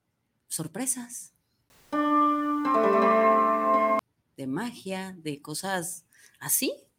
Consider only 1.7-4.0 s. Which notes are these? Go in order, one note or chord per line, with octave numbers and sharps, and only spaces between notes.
D4
C4
A3
G3
A3
C4
C4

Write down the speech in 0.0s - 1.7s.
sorpresas